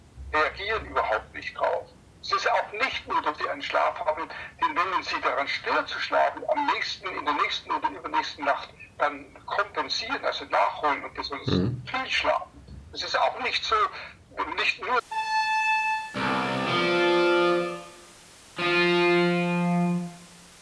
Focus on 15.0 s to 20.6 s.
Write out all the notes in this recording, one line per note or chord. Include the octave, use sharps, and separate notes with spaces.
A5
C2 B3 A4 D5
F3
F3 F4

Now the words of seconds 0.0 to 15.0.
reagieren überhaupt nicht drauf. Es ist auch nicht nur, dass sie einen Schlaf haben, den wenn man sie daran stört zu schlafen, am nächsten, in der nächsten oder übernächsten Nacht dann kompensieren, also nachholen und besonders mhm. viel schlafen. Es ist auch nicht so, nicht nur